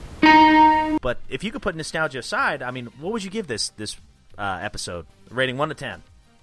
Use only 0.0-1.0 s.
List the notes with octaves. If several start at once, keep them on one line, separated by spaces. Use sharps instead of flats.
D#4 A#5